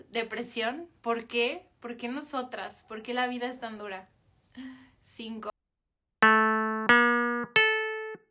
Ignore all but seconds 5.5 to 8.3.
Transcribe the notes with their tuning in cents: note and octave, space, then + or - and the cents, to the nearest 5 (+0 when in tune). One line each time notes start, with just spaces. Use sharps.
A3 -10
A#3 +45
A4 -15